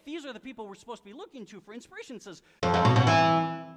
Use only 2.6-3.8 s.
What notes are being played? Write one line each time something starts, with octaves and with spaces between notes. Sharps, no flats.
F2
F2
B2
B2
E3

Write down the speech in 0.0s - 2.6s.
These are the people we're supposed to be looking to for inspiration. It says